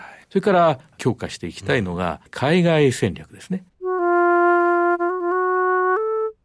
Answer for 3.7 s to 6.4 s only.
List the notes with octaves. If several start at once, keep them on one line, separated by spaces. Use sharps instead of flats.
F#4
F4
F4
F#4
F4
F#4
A4